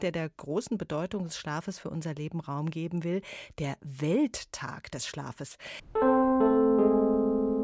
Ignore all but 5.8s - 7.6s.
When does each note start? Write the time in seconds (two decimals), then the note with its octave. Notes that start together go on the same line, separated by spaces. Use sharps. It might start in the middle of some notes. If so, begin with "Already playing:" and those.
5.95 A4
6.02 C4 C5
6.40 A3 A4
6.78 G#3 G#4